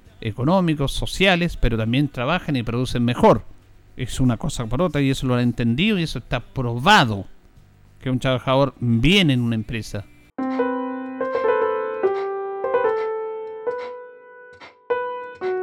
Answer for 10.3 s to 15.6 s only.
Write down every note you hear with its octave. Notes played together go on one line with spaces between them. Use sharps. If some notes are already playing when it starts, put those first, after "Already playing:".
C4
B4
C5
C5
A4
B4
A4
G4
C5
B4
A4
B4
B4
F#4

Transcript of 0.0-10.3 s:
económicos, sociales, pero también trabajan y producen mejor. Es una cosa por otra y eso lo han entendido y eso está probado. Que un trabajador viene en una empresa,